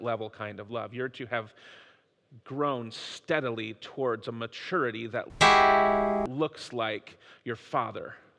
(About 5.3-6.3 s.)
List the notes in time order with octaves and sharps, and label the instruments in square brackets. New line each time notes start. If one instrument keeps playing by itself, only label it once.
[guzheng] G#3 E4 F#4 G4 E5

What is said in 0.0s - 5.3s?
level kind of love. You're to have grown steadily towards a maturity that